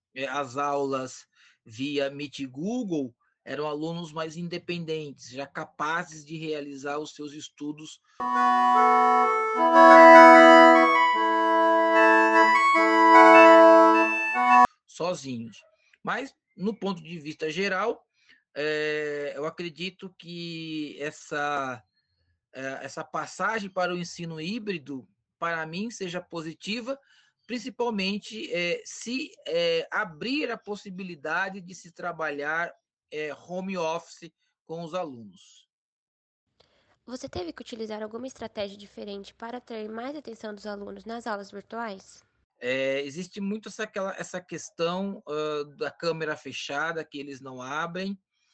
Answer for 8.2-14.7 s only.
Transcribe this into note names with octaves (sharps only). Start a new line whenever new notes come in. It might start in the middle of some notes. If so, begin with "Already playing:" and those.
Already playing: B3 F#4
B4
A4
B3 E4
C#5
F#5
E5
F#5
B5
C#6
B5
A3 E4
A5
B5
C#6
A3 E4 B5
F#5
F#5
A5
B5
A5
B3 F#4 F#5
A5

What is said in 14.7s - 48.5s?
sozinhos. Mas, no ponto de vista geral, é, eu acredito que essa, é, essa passagem para o ensino híbrido, para mim, seja positiva, principalmente é, se é, abrir a possibilidade de se trabalhar é, home office com os alunos. Você teve que utilizar alguma estratégia diferente para atrair mais atenção dos alunos nas aulas virtuais? É, existe muito essa, aquela, essa questão uh, da câmera fechada que eles não abrem,